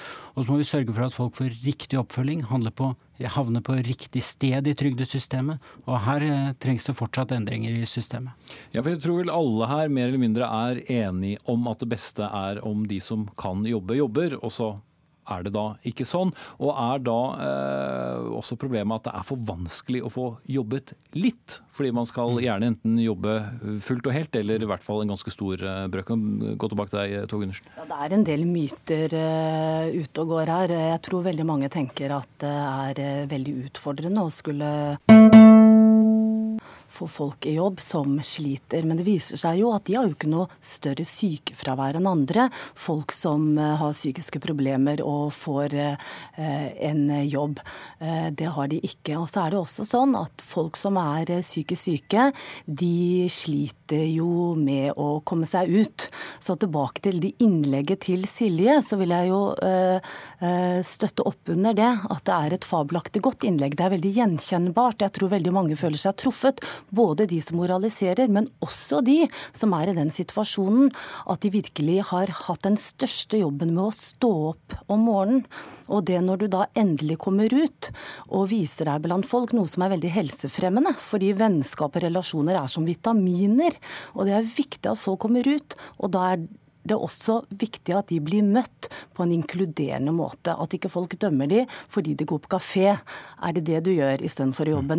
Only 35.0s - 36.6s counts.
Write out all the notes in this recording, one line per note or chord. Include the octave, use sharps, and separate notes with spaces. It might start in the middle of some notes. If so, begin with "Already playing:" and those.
A3
A3